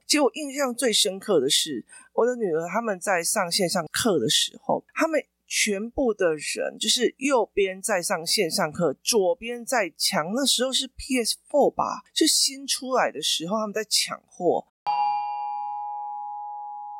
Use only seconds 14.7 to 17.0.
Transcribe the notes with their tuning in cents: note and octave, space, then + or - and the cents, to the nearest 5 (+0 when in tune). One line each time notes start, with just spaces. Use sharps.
G#5 +0 B5 -35